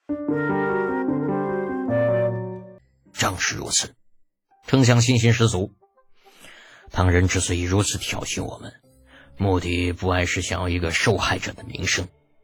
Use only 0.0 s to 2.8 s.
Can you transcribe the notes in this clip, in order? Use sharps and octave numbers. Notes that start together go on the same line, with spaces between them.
D4
D3 A#4
G3
F#4
C4
D3 C5
A#4
G3 C5
F#4
C4
A#2 D5
F#3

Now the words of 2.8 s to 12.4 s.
正是如此。丞相信心十足。唐人之所以如此挑衅我们，目的不外是想要一个受害者的名声。